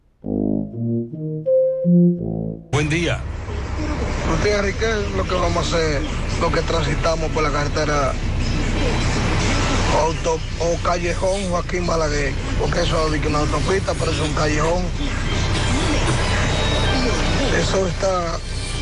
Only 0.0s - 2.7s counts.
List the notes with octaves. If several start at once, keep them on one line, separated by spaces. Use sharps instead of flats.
G#1
A#2
D#3
C5
F3
A1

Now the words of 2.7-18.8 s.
Buen día. Gutiérrez, ¿qué es lo que vamos a hacer? Lo que transitamos por la carretera auto, o callejón Joaquín Balaguer, porque eso es una autopista, pero es un callejón. Eso está